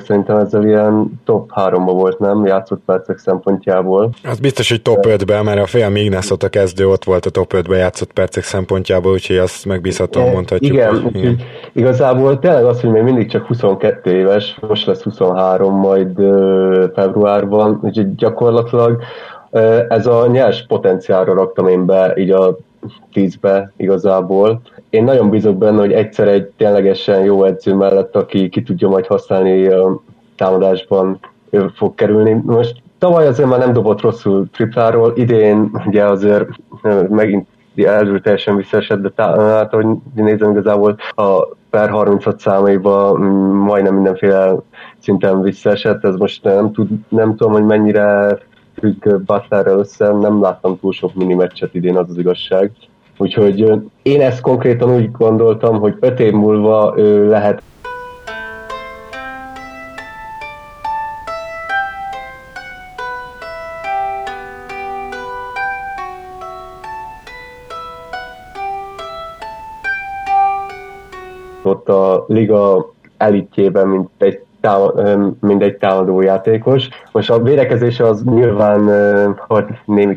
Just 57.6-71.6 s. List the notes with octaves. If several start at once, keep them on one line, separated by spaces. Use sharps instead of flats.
B4
A3
C5
C4
E5
A5
D5
A5
E5
G5
C5
F#5
B4
E5
G4
B3
G4
B4
G5
F#4
E5
A5
B4
E5
F#5
G4
E5
A5
G5
G4
F#5
F#4